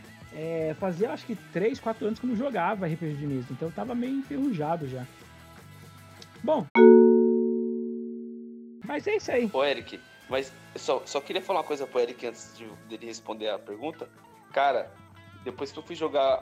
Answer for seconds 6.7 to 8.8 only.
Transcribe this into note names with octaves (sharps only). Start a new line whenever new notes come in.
A#3 F#4 A4